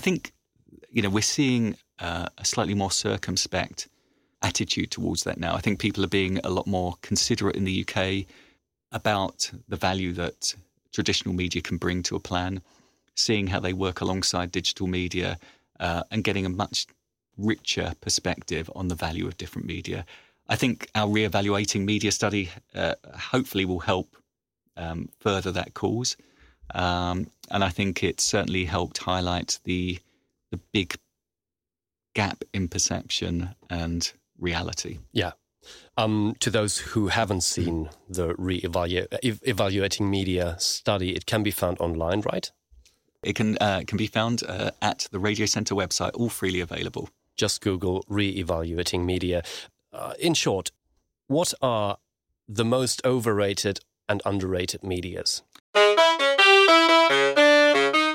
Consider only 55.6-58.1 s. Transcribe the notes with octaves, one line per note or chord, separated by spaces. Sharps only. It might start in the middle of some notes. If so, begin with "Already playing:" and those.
G#3
E4
C#4
G4
E4
E4
C#3
D4
C#3
D#4